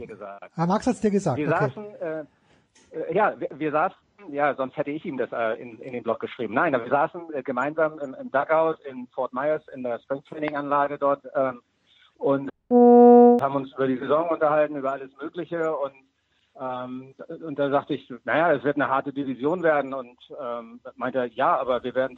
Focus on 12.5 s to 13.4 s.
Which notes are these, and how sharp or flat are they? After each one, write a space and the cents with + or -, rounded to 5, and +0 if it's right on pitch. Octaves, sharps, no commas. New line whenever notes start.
B3 -40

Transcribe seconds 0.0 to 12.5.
mir gesagt. Ah, Max hat's dir gesagt. Wir okay. saßen, äh, äh, ja, wir, wir saßen, ja, sonst hätte ich ihm das äh, in, in den Blog geschrieben. Nein, aber wir saßen äh, gemeinsam im, im Dugout in Fort Myers in der Springtraining-Anlage dort ähm, und